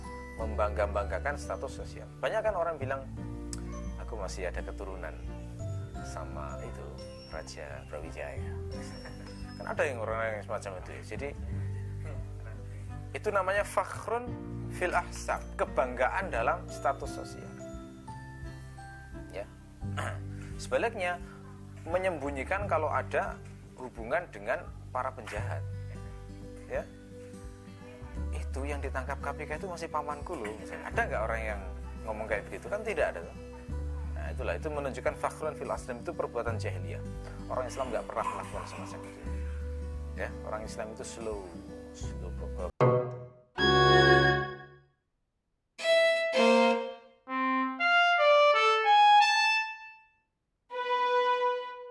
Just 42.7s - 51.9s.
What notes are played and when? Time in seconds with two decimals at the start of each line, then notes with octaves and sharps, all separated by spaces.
42.81 B2
43.59 C#2 F#4 G#6
45.79 E5
46.33 A#3 C5
47.28 C4
47.80 F5
48.18 D5
48.54 A4
48.85 G#5
49.21 A5
50.74 B4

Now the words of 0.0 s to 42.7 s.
membangga-banggakan status sosial banyak kan orang bilang aku masih ada keturunan sama itu Raja Brawijaya. Kan ada yang orang yang semacam itu ya. jadi itu namanya fakhrun fil ahsab kebanggaan dalam status sosial. Ya. Sebaliknya menyembunyikan kalau ada hubungan dengan para penjahat. Ya. Itu yang ditangkap KPK itu masih pamanku loh misalnya. Ada nggak orang yang ngomong kayak begitu? Kan tidak ada nah itulah itu menunjukkan fakhrun fil aslam itu perbuatan jahiliyah. Orang Islam nggak pernah melakukan semacam itu. Ya orang Islam itu slow slow